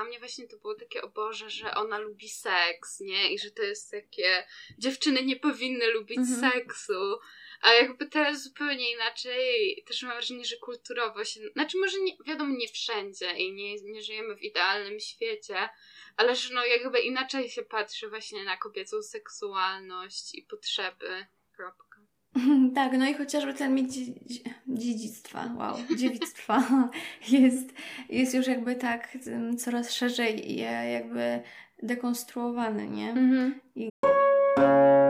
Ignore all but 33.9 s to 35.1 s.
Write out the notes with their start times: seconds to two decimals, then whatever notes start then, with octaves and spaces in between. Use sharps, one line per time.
34.03 C#5
34.57 C#3